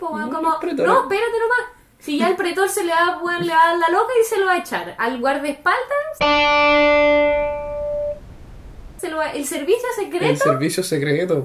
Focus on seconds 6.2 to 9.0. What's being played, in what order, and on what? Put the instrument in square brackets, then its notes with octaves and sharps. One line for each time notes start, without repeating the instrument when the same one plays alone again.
[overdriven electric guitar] D5 A5